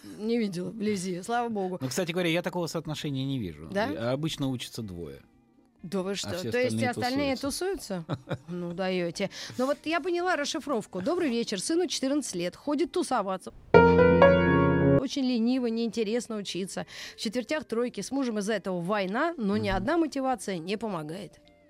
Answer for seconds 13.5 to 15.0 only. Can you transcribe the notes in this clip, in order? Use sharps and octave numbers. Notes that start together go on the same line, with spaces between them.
F2 A#4
B4
F3
C#5
C#3
C#3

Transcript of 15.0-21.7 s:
Очень лениво, неинтересно учиться. В четвертях тройки. С мужем из-за этого война, но ни одна мотивация не помогает.